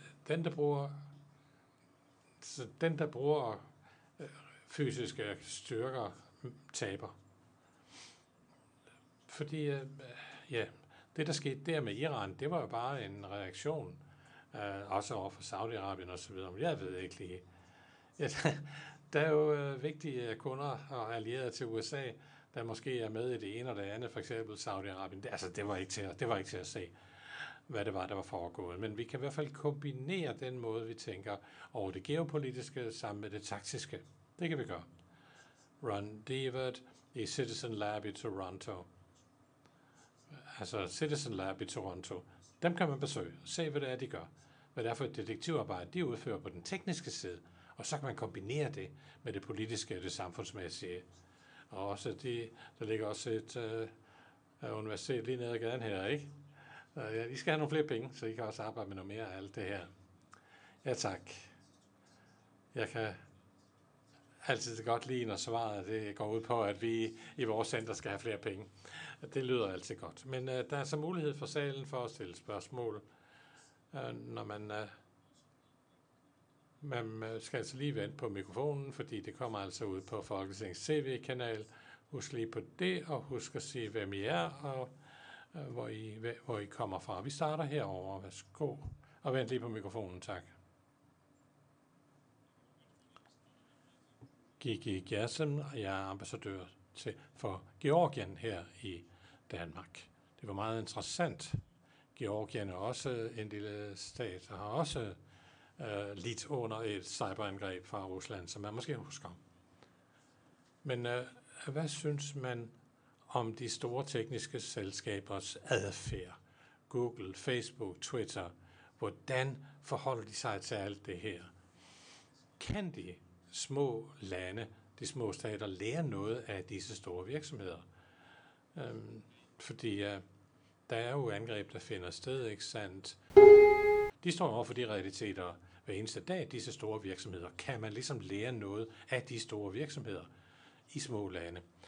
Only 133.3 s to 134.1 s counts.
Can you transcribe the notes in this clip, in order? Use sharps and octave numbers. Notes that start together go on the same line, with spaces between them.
G#4